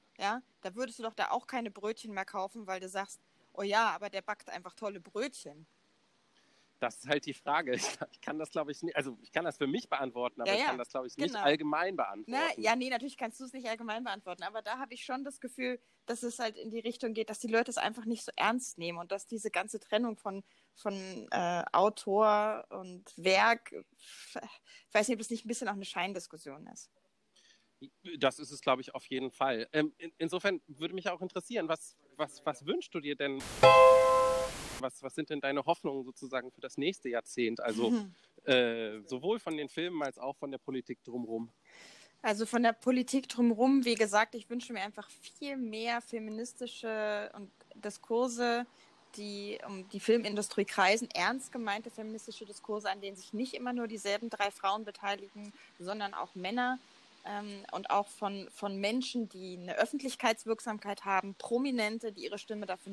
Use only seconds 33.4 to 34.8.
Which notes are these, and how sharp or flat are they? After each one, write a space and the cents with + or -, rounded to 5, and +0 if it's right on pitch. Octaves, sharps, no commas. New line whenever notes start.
C5 -15 E5 +0 G#5 +0